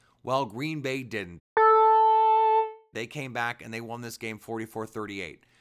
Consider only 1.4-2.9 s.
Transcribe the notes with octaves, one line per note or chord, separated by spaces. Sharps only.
A4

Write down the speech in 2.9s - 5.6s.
They came back and they won this game 44 38.